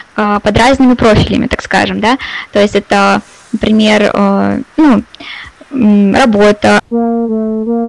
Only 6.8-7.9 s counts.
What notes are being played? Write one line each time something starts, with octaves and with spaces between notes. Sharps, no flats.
A#3
A3
A#3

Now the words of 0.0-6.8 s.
а, под разными профилями, так скажем, да. То есть это, например, а, ну, работа,